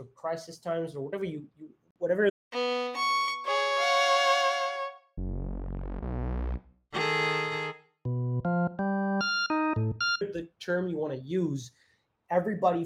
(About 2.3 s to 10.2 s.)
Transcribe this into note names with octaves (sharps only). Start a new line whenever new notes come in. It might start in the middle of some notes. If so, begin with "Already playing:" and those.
B3
C#6
G#4 C#5
F5 F#5
F#1
B1
D#3 G#4 A4
B2
F3
G3
F6
D#4
A2
F6